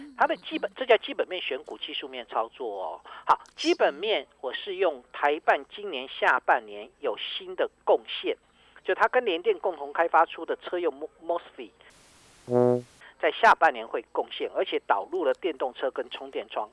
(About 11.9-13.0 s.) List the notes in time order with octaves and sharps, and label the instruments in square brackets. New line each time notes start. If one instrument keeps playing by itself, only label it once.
[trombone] B2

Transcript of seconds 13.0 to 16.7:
在下半年会贡献，而且导入了电动车跟充电桩。